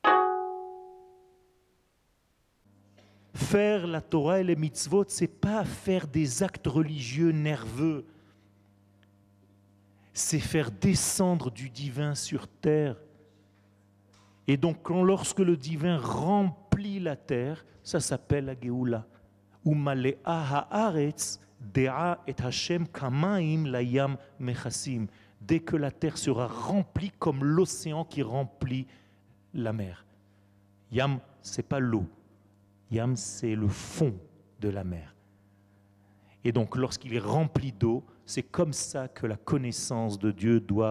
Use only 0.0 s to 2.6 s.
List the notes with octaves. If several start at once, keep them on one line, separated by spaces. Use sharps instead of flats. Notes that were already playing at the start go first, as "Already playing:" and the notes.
F#4 G#4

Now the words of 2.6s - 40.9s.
Faire la Torah et les mitzvot, c'est pas faire des actes religieux nerveux c'est faire descendre du divin sur terre. Et donc, lorsque le divin remplit la terre, ça s'appelle la Géoula. Dès que la terre sera remplie comme l'océan qui remplit la mer. Yam, c'est pas l'eau. Yam, c'est le fond de la mer. Et donc, lorsqu'il est rempli d'eau, c'est comme ça que la connaissance de Dieu doit